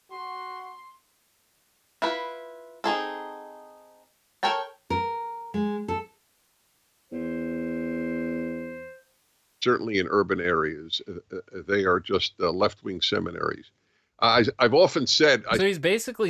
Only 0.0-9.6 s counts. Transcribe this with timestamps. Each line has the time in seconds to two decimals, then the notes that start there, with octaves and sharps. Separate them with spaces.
0.11 F#4 C6
2.02 E4 F4 B4
2.84 C4 D#4 G#4 A4
4.43 A4 A#4 C#5 G5 A5
4.90 A#4
5.54 G#3
5.88 A4
7.12 E2 C5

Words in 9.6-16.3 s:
certainly in urban areas, they are just left-wing seminaries. I, have often said. So I, he's basically